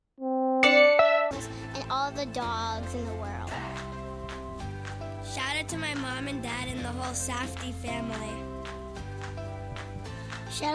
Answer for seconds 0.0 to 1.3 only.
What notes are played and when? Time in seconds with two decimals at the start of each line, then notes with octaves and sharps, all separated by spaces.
0.20 C4
0.63 D4 D5 C#7
0.99 E5